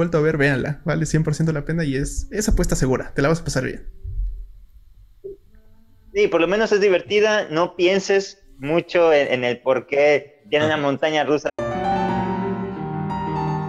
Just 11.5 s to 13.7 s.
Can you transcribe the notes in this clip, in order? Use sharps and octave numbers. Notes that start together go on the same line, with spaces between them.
A#2 D5
F#3 F#5
G5
F#3 A5
A#2 A#5
G3
G3
G3
D#3
G2
G3 A#5
D#3
A5
A5